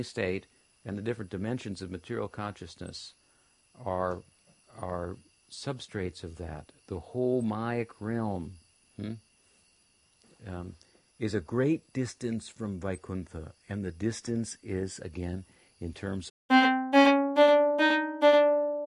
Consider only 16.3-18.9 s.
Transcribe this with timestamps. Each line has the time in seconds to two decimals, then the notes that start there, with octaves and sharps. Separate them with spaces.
16.51 C4
16.94 C#4
17.37 D4
17.79 D#4
18.22 D4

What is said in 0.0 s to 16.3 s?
state and the different dimensions of material consciousness are are substrates of that. The whole Mayic realm hmm, um, is a great distance from Vaikuntha, and the distance is again in terms